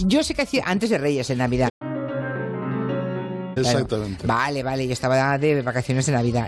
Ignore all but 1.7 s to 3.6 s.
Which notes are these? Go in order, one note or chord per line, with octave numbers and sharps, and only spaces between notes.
C3 D#4
C#4
C3 C#4
C4
F#3 A3
G#3
C3
A3
F#3 C#4
F#3